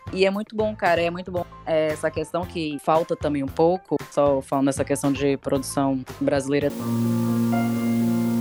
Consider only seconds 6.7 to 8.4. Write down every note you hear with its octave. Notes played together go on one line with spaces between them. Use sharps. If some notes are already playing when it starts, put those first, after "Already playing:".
Already playing: F3 A#3 C#4
A#2
F3
A#3
C#4 F5
A#2
F3
A#3